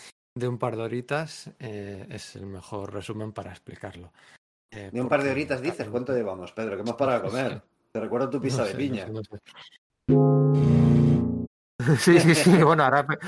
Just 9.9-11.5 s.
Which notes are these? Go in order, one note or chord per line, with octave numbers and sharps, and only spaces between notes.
D3 C4 F4 G#4
F2 A#2